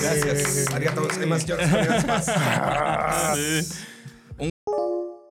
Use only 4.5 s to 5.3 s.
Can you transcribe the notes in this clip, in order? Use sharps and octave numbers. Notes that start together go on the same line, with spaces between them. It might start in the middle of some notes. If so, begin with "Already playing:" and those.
G#4
D5
F4